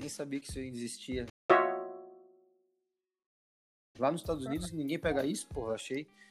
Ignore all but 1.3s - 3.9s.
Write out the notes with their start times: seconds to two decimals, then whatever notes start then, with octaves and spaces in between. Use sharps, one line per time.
1.50 F4 F#4 C#5 D#5 E5